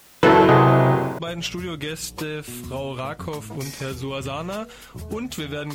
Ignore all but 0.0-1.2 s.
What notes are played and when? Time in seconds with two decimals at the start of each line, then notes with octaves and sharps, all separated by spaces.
0.23 F#1 F#3 E4 A4 B4
0.49 C3 G#4 D#5 F#5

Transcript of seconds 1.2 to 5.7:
beiden Studiogäste, Frau Rakow und Herr Suasana. Und wir werden